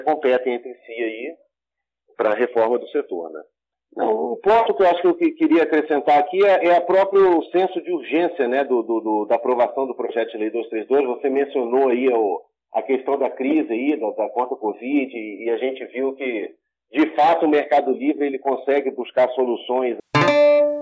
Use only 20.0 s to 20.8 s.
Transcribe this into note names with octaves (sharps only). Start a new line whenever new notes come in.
D3
F3
D4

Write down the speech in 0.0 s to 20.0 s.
competem entre si aí para a reforma do setor, né. Não, um ponto que eu acho que eu queria acrescentar aqui é, é o próprio senso de urgência né, do, do, do, da aprovação do projeto de lei 232. Você mencionou aí o, a questão da crise aí, da, da conta Covid, e, a gente viu que, de fato, o Mercado Livre ele consegue buscar soluções